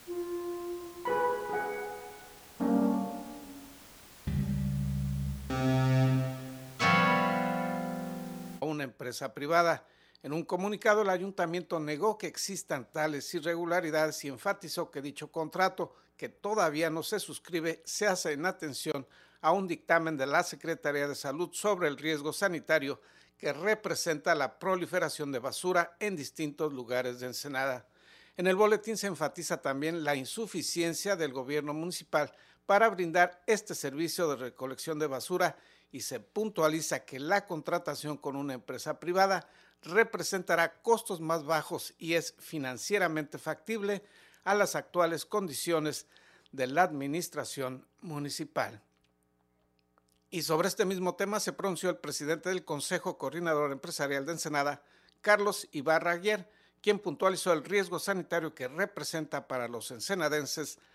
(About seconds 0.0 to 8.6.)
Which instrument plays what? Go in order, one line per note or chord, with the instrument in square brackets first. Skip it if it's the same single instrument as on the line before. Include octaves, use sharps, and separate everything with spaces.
[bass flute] F4
[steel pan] G#4 B4 B5
G#4 F#5
G3 A#3 C#4 D4
[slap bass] C#2 G3
[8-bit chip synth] C3
[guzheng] F3 G3 B3 C#5 E5